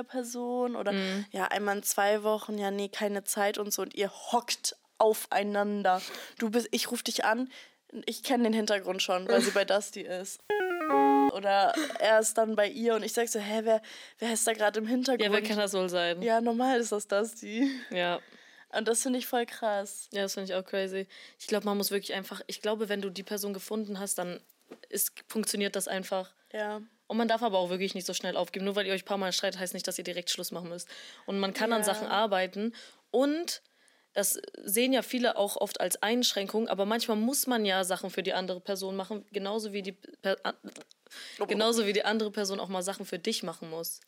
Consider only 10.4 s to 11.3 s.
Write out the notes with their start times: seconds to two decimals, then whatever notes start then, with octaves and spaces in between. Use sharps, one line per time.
10.50 G#4
10.60 F#4
10.70 F4
10.81 D#4
10.90 C#4 G#4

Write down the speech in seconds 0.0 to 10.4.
Person oder mhm. ja, einmal in zwei Wochen, ja, nee, keine Zeit und so und ihr hockt aufeinander. Du bist, ich rufe dich an, ich kenne den Hintergrund schon, weil sie bei Dusty ist.